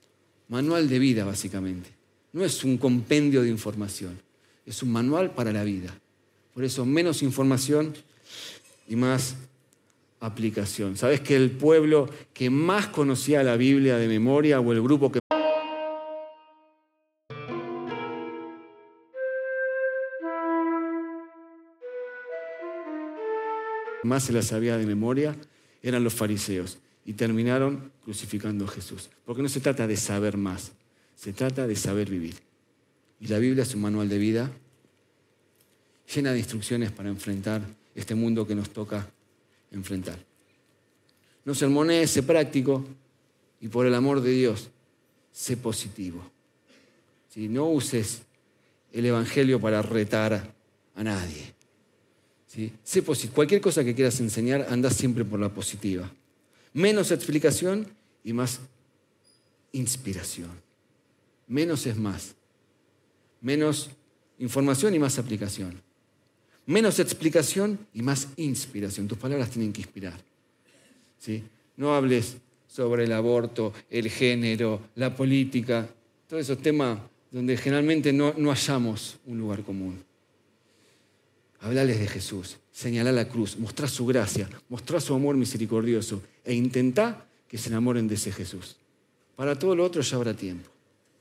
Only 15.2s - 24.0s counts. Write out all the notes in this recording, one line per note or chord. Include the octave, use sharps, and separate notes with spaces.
D#4
D3
B3 F4
E4 G#4 A#4
C5
E4
B4
E5
F4
D#4
A4
A#4